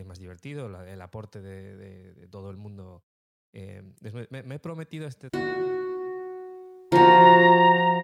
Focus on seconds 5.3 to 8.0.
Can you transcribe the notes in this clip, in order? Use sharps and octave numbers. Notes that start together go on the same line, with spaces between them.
F#4
F3 F#4 A#5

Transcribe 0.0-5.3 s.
es más divertido, el aporte de, todo el mundo. Eh, me, he prometido esta